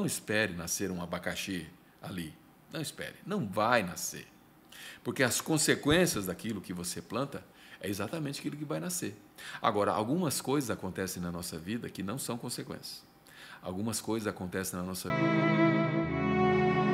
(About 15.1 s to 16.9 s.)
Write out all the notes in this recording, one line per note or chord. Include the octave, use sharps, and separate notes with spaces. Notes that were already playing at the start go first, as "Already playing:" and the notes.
Already playing: C3 D#3 G#3 E4
E2 C#3 G#3 F#4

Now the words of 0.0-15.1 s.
espere nascer um abacaxi ali. Não espere, não vai nascer. Porque as consequências daquilo que você planta é exatamente aquilo que vai nascer. Agora, algumas coisas acontecem na nossa vida que não são consequências. Algumas coisas acontecem na nossa